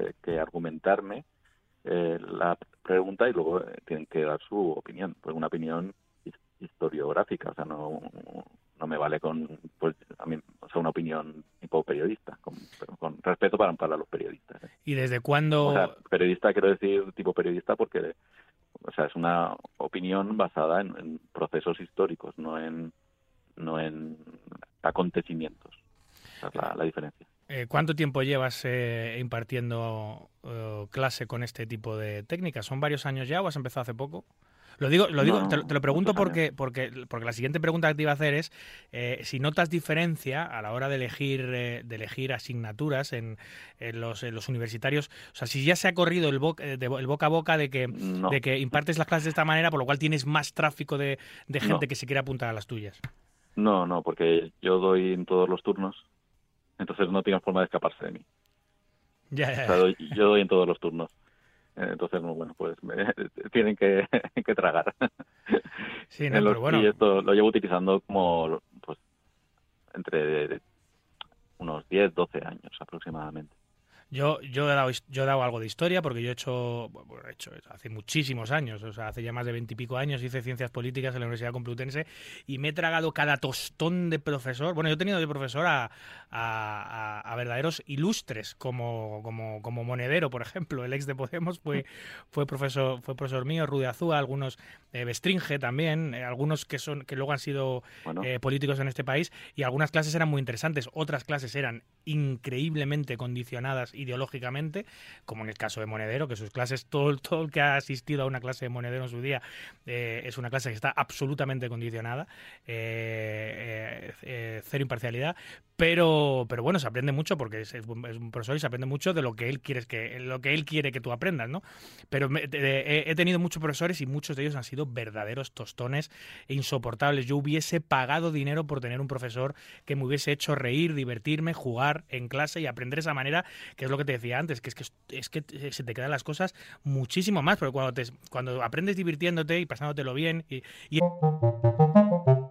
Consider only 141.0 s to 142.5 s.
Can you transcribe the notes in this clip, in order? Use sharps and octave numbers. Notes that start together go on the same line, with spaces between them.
F3
D#3
A#2
A#2
D#3
G#3
F3
C3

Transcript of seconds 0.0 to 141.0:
que argumentarme eh, la pregunta y luego eh, tienen que dar su opinión, pues una opinión historiográfica, o sea, no, no me vale con, pues, a mí, o sea, una opinión tipo periodista, con, con respeto para, para los periodistas. ¿eh? ¿Y desde cuándo? O sea, periodista quiero decir tipo periodista porque, o sea, es una opinión basada en, procesos históricos, no en, no en acontecimientos. Esa es la, la diferencia. Eh, ¿Cuánto tiempo llevas eh, impartiendo eh, clase con este tipo de técnicas? ¿Son varios años ya o has empezado hace poco? Lo digo, lo digo, te, lo pregunto porque, porque, porque la siguiente pregunta que te iba a hacer es si notas diferencia a la hora de elegir, de elegir asignaturas en, los, los, universitarios. O sea, si ya se ha corrido el, el boca a boca de que, de que impartes las clases de esta manera, por lo cual tienes más tráfico de, gente que se quiere apuntar a las tuyas. No, no, porque yo doy en todos los turnos entonces no tienen forma de escaparse de mí. yo doy en todos los turnos. Eh, entonces, bueno, pues tienen que, tragar. Sí, no, bueno. Y esto lo llevo utilizando como pues entre unos 10, 12 años aproximadamente. Yo, yo, he dado, yo he dado algo de historia porque yo he hecho, bueno, he hecho hace muchísimos años, o sea, hace ya más de veintipico años hice ciencias políticas en la Universidad Complutense y me he tragado cada tostón de profesor. Bueno, yo he tenido de profesor a, a, verdaderos ilustres como, como, como Monedero, por ejemplo, el ex de Podemos fue, fue profesor fue profesor mío, Rude Azúa, algunos eh, Bestringe también, eh, algunos que son que luego han sido eh, políticos en este país y algunas clases eran muy interesantes, otras clases eran increíblemente condicionadas ideológicamente, como en el caso de Monedero, que sus clases, todo, todo el que ha asistido a una clase de Monedero en su día, eh, es una clase que está absolutamente condicionada, eh, eh, cero imparcialidad, pero, pero bueno, se aprende mucho porque es, un profesor y se aprende mucho de lo que él quiere que, lo que él quiere que tú aprendas, ¿no? Pero he, tenido muchos profesores y muchos de ellos han sido verdaderos tostones e insoportables. Yo hubiese pagado dinero por tener un profesor que me hubiese hecho reír, divertirme, jugar en clase y aprender de esa manera, que es lo que te decía antes, que es que, es que se te quedan las cosas muchísimo más, porque cuando, te, cuando aprendes divirtiéndote y pasándotelo bien y, y